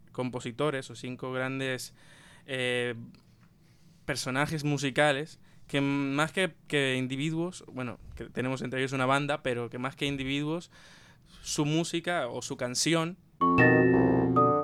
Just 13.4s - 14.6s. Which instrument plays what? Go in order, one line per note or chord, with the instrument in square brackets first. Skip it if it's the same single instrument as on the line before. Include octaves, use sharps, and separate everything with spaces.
[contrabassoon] F2 [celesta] C#6
[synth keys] B2 [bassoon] D#3 [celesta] A6 A#6 E7
[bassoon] C2
[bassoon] D3 [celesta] D#6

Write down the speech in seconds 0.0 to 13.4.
compositores o cinco grandes eh, personajes musicales que más que, que individuos, bueno, que tenemos entre ellos una banda, pero que más que individuos, su música o su canción